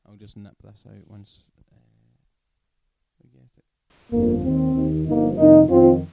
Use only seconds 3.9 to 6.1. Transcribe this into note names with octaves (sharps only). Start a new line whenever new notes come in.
G1 F2 F3 A#3
D#2 D#3 C4
D#2 D#3
G1 G2 F3 A#3 D#4
F2 C3 D#3 A#3 D#4
F2 D#3 C4 F4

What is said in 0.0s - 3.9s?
I'll just nip this out once uh, we get it